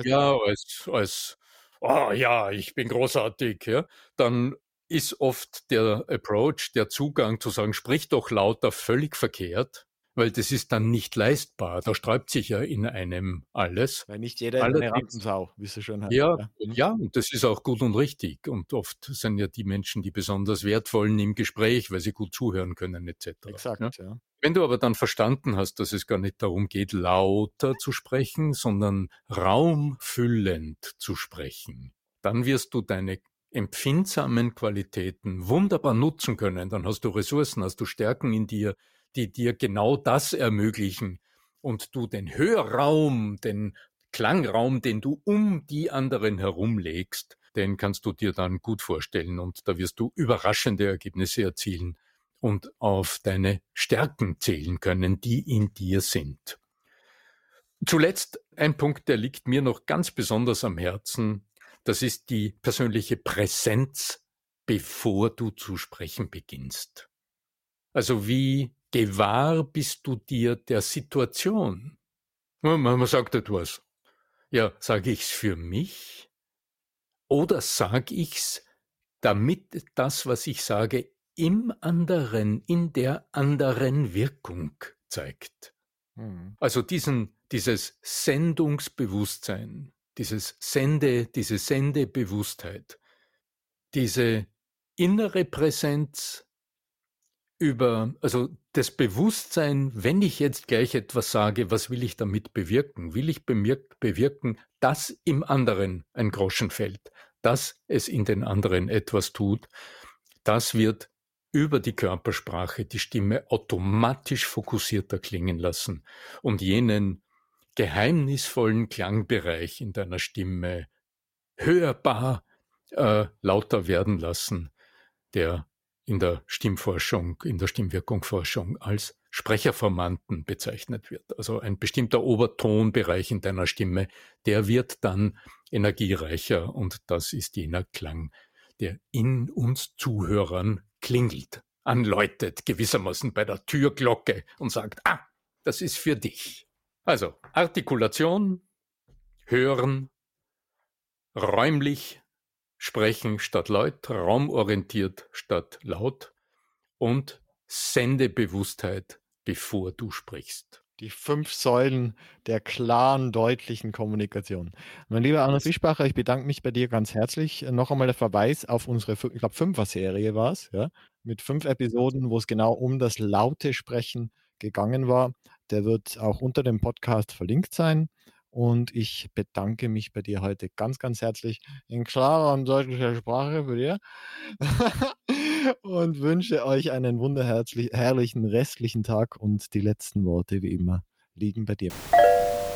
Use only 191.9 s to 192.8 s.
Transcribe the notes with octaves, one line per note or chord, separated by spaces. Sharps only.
F5
D5
B4